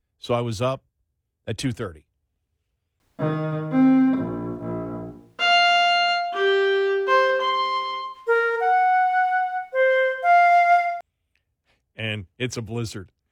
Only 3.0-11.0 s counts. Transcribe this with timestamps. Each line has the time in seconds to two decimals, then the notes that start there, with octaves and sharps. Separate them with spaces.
3.19 D#3
3.72 C4
4.17 A#1
4.60 A#1
5.39 F5
6.33 G4
7.07 C5
7.41 C6
8.27 A#4
8.60 F#5
9.73 C5
10.23 F5